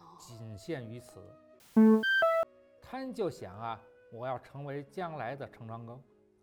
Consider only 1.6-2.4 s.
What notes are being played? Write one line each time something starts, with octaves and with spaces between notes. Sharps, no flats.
A3
G6
E5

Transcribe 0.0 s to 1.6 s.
仅限于此，